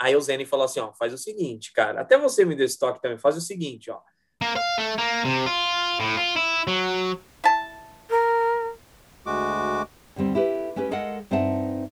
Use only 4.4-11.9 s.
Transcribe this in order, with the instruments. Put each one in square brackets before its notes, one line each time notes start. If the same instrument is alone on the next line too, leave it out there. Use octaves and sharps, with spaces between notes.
[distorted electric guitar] A#3
F5
A3
A#3
C3
F4
A2
F4
E4
F#3
[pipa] E4 A5
[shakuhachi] A#4
[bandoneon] D2 G#3 F#4 D6
[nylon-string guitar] D#2 D3 G3 C4
E4 G4 A4 B4
A3 C#4 G4 B4
G#3 A4 A#4 D#5 F5 F#5
G2 C4 D#4 E5 F#5 A5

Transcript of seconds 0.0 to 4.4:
Aí o Zene falou assim: ó, faz o seguinte, cara, até você me deu esse toque também, faz o seguinte, ó.